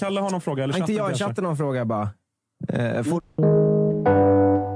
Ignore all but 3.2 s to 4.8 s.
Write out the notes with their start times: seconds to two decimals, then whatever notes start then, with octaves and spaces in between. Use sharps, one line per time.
3.39 D#3 G#3
4.06 G2 D4 B4 F#5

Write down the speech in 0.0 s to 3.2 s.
Kalle har någon fråga. Eller inte jag. Chatten har en fråga bara. Eh, får